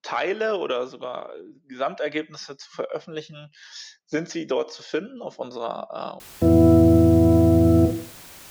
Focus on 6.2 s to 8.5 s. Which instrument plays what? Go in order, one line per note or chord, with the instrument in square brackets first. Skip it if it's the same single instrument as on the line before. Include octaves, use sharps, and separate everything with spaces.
[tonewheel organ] F2 A2 E3 B3 E4